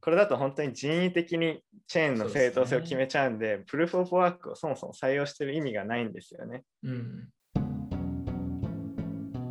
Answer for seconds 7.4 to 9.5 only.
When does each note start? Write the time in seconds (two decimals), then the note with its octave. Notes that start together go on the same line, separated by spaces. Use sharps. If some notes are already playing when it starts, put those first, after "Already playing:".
7.55 E2 C#3 G#3 B3
7.91 E2 B2 F#3 C#4
8.26 E2 B2 F#3 C#4
8.62 G#2 E3 A3 C#4
8.98 G#2 E3 A3 C#4
9.34 B2